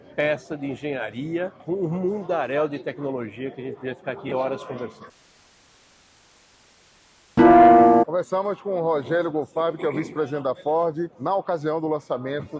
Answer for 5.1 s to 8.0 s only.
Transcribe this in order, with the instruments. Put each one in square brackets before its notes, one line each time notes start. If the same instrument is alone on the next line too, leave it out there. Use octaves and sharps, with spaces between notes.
[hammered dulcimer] A#2 D4 B5 [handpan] B3 E4 F4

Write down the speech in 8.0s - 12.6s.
Conversamos com o Rogério Golfab, que é o vice-presidente da Ford, na ocasião do lançamento